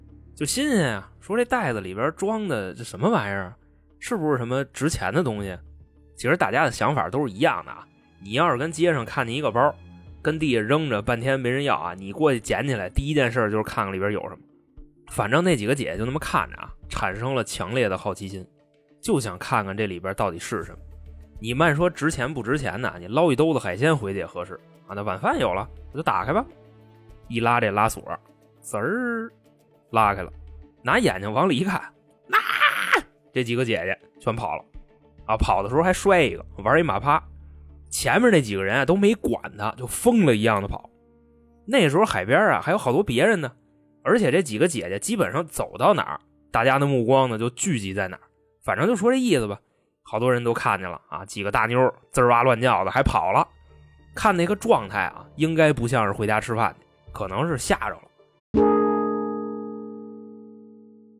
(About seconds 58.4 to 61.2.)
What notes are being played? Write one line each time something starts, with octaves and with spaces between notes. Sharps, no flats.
A3 D4 G#4 A#4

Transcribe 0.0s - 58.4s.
就新鲜啊，说这袋子里边装的这什么玩意儿？是不是什么值钱的东西？其实大家的想法都是一样的啊。你要是跟街上看见一个包，跟地下扔着半天没人要啊！你过去捡起来，第一件事就是看看里边有什么。反正那几个姐姐就那么看着啊，产生了强烈的好奇心，就想看看这里边到底是什么。你慢说值钱不值钱呢？你捞一兜子海鲜回去也合适啊。那晚饭有了，我就打开吧。一拉这拉锁，滋儿拉开了，拿眼睛往里一看，那、这几个姐姐全跑了啊！跑的时候还摔一个，玩一马趴。前面那几个人啊都没管他，就疯了一样的跑。那时候海边啊还有好多别人呢，而且这几个姐姐基本上走到哪儿，大家的目光呢就聚集在哪儿。反正就说这意思吧，好多人都看见了啊，几个大妞滋哇乱叫的还跑了。看那个状态啊，应该不像是回家吃饭去，可能是吓着了